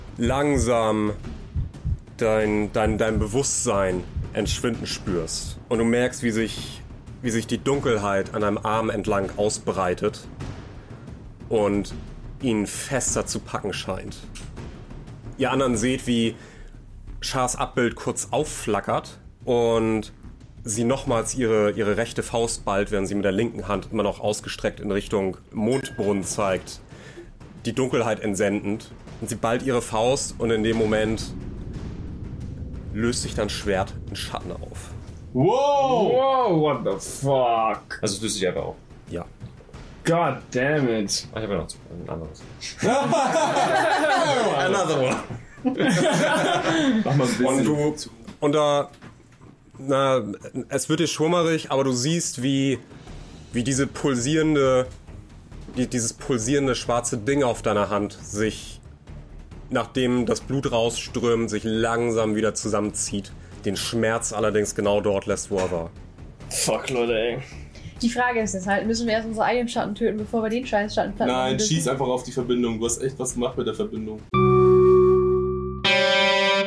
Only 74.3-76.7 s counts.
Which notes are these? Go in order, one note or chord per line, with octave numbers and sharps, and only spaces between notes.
C2 F#4 D6
G3 C#5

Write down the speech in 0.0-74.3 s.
langsam dein, dein, dein Bewusstsein entschwinden spürst. Und du merkst, wie sich, wie sich die Dunkelheit an deinem Arm entlang ausbreitet und ihn fester zu packen scheint. Ihr anderen seht, wie Schars Abbild kurz aufflackert und sie nochmals ihre, ihre rechte Faust ballt, während sie mit der linken Hand immer noch ausgestreckt in Richtung Mondbrunnen zeigt, die Dunkelheit entsendend. Und sie ballt ihre Faust und in dem Moment löst sich dein Schwert in Schatten auf. Wow! Wow, what the fuck? Also es löst sich einfach auf. God damn it. Ah, ich habe ja noch ein anderes. Another one. Mach mal ein bisschen. Und du unter na, es wird dir schwummerig, aber du siehst, wie, wie diese pulsierende, die, dieses pulsierende schwarze Ding auf deiner Hand sich, nachdem das Blut rausströmt, sich langsam wieder zusammenzieht. Den Schmerz allerdings genau dort lässt, wo er war. Fuck, Leute, ey. Die Frage ist jetzt halt, müssen wir erst unsere eigenen Schatten töten, bevor wir den scheiß Schatten platt machen Nein, schieß einfach auf die Verbindung. Du hast echt was gemacht mit der Verbindung.